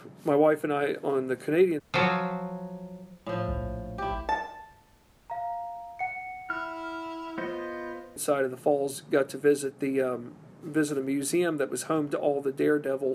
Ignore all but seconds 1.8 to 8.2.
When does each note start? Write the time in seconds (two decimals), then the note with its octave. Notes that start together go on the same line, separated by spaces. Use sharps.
1.94 F3 F#3
3.26 A2 F3
3.48 A#1
3.98 E4 G4
4.29 A5
5.30 F5 A#5
5.99 F#5 C#7
6.50 E4 F6
7.38 B3 F4 C5 D#5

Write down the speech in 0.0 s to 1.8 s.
my wife and I, on the Canadian